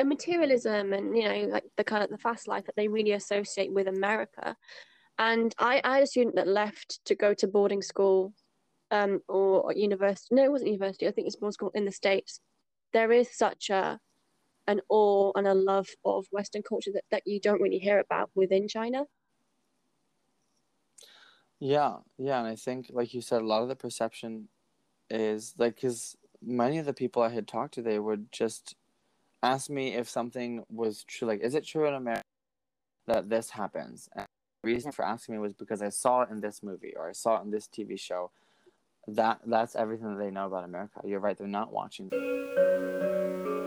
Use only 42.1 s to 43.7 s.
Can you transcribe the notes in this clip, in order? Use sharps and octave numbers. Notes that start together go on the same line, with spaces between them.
C#4 B4
F#3 C#5
F#3 D5
C#4 G#4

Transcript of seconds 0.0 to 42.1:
and materialism, and you know, like the kind of the fast life that they really associate with America. And I, I had a student that left to go to boarding school, um, or university. No, it wasn't university. I think it's boarding school in the states. There is such a an awe and a love of Western culture that, that you don't really hear about within China. Yeah, yeah, and I think, like you said, a lot of the perception is like because many of the people I had talked to, they would just ask me if something was true. Like, is it true in America that this happens? And reason for asking me was because I saw it in this movie or I saw it in this TV show. That that's everything that they know about America. You're right; they're not watching